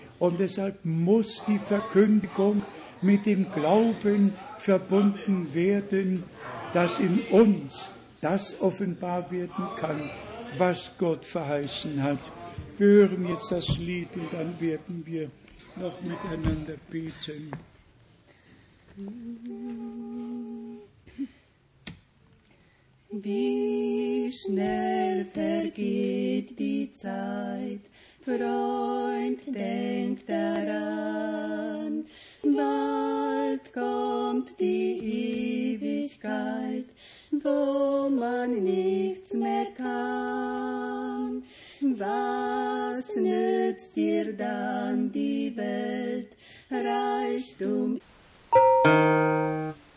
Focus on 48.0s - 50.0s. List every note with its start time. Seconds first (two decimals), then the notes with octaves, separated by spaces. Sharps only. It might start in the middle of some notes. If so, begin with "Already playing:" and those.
48.53 C5 A#5
48.85 D#3